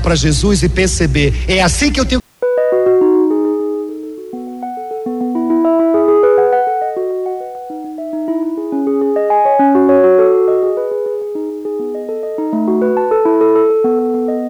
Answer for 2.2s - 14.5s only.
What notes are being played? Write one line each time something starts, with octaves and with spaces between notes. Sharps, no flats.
B4
D#5
F#4
F#4
D#4
D#4
G#4
G#4
D#4
D#4
A4
A4
F#4
B3
F#5
F#5
A4
A4
B3
B3
E4
E4
E5
E4
G#4
G#4
B4
F#5
F#5
A4
D#5
F#4
D#5
F#5
B4
F#5
D#4
D#4
E5
D#4
E4
E4
G#4
C#4
G#4
G#4
D#5
G#5
C#5
C#4
F#4
C#5
F#4
A4
F#4
D#5
G#4
B4
G#4
G#4
G#4
D#4
D#4
G#4
B3
D#5
A4
D#5
D#4
A3
F#4
B4
A5
A4
E4
A4
A4
A4
B3
A4
B3
D#5